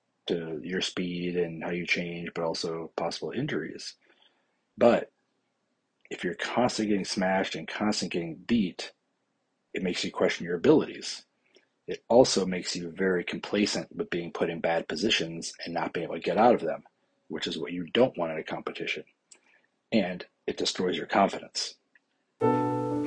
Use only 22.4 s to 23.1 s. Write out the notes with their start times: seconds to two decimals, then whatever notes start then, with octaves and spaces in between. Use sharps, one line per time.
22.41 B2 B3 D4 A4
22.91 D4